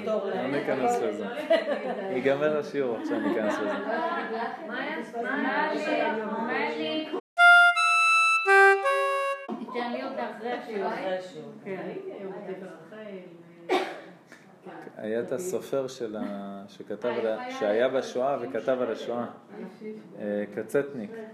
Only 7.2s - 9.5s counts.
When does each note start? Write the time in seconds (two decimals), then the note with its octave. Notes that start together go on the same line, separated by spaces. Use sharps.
7.38 F5
7.76 E6
8.47 G4
8.84 C#5